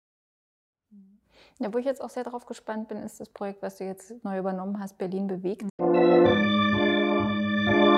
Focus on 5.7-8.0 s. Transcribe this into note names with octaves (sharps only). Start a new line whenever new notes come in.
F3 B3 D4 F4
E5 E6
G#2 D5 D6
G#3 D4 F4
G#2
G#3 D4 F4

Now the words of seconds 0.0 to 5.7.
Ja, wo ich jetzt auch sehr drauf gespannt bin, ist das Projekt, was du jetzt neu übernommen hast, Berlin bewegt Mhm.